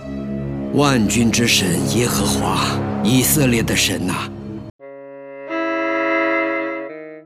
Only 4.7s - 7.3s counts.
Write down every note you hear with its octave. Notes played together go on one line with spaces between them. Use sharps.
C#3
C#3 E4
D#3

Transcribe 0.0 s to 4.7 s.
万军之神耶和华，以色列的神呐，